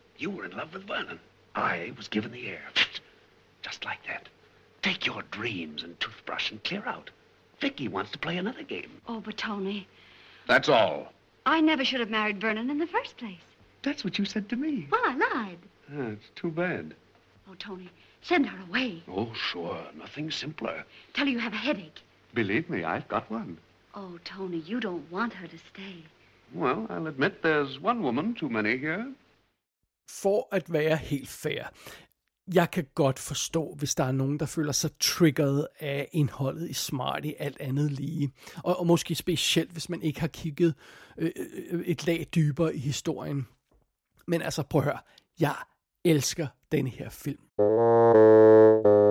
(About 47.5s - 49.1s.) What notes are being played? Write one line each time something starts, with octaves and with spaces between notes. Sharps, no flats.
G#2
A2
A#2
A2
G#2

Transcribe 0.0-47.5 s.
You were in love with Vernon. I was given the air. Just like that. Take your dreams and toothbrush and clear out. Vicky wants to play another game. Oh, but Tony, That's all. I never should have married Vernon in the first place. That's what you said to me. Well, I lied. That's too bad. Oh, Tony, send her away. Oh, sure. Nothing simpler. Tell her you have a headache. Believe me, I've got one. Oh, Tony, you don't want her to stay. Well, I'll admit there's one woman too many here. For at være helt fair, jeg kan godt forstå, hvis der er nogen, der føler sig triggeret af indholdet i Smarty, alt andet lige. Og, og måske specielt, hvis man ikke har kigget øh, øh, et lag dybere i historien. Men altså, prøv at høre. Jeg elsker den her film.